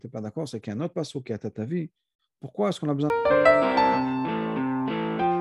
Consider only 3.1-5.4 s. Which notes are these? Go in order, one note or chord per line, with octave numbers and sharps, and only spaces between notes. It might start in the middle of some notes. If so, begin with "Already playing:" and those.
Already playing: A#4
D5
D3 C5
E5
G3 C4 E4 A#4
A5
C3
E3 A3
C3
E3 A3
F3 G5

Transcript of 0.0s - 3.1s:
n'était pas d'accord, c'est qu'il y a un autre passo qui est à ta vie. Pourquoi est-ce qu'on a besoin